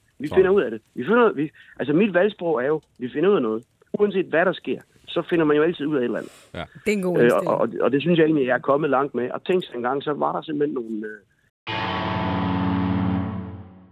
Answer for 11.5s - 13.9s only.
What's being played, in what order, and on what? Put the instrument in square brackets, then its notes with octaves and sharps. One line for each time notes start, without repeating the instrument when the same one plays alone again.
[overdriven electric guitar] F#2 A2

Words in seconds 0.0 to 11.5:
vi Så. finder ud af det. Vi finder, vi, altså mit valgsprog er jo, vi finder ud af noget. Uanset hvad der sker, så finder man jo altid ud af et eller andet. Det er en god Øh, indstilling. og, og, og det synes jeg egentlig, jeg er kommet langt med. Og tænk sig en gang, så var der simpelthen nogle øh,